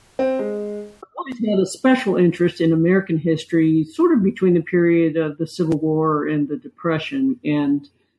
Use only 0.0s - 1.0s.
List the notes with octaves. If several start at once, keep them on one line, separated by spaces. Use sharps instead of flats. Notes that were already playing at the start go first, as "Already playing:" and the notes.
C4
G#3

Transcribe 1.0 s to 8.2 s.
always had a special interest in American history, sort of between the period of the Civil War and the Depression, and